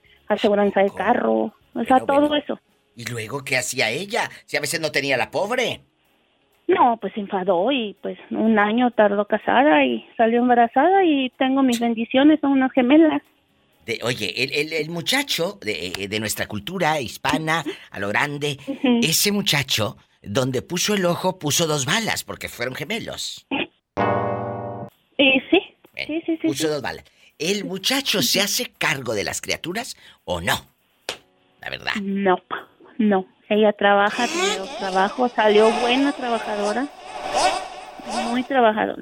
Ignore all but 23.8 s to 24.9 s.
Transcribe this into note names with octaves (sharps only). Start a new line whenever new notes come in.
G2 A#2 G#3 F#4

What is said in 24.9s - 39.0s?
Y sí, sí, sí, sí. Sí. dos balas. ¿El muchacho se hace cargo de las criaturas o no? La verdad. No, no. Ella trabaja, tiene dos trabajos, salió buena trabajadora. Muy trabajadora.